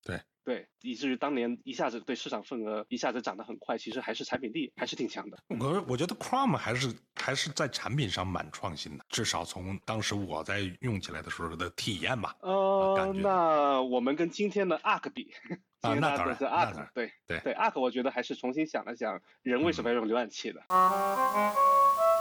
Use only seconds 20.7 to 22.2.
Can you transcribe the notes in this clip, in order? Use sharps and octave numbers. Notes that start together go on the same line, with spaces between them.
F#3
G3
C4
G#3
C#5
E5